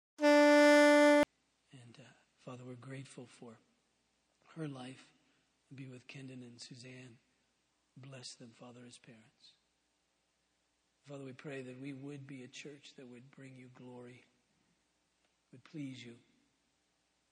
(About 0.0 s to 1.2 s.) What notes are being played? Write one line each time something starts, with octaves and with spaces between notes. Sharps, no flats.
D4